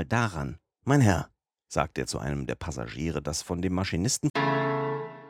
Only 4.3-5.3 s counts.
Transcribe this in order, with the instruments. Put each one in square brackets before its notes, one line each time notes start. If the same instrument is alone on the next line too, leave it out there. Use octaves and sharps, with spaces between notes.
[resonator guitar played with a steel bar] E2 C#3 A3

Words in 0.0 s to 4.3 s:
daran. Mein Herr, sagte er zu einem der Passagiere, das von dem Maschinisten